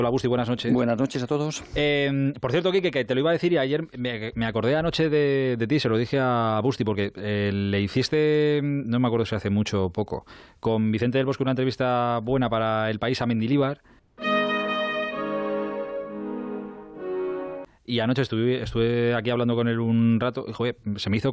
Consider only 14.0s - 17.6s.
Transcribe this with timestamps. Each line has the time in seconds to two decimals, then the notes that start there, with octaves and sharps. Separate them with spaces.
14.21 D#3 G#3 B3 D#5
14.66 D#5
15.13 D#3 G#3 C#4 C#5
16.04 D#3 G#3 B3
16.95 D#3 F#3 C#4 F#4